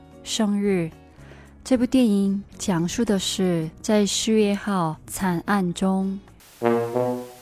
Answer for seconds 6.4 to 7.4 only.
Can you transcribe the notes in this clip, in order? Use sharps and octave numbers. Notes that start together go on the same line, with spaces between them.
A#2
B2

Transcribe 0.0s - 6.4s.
《生日》，这部电影讲述的是在十月号惨案中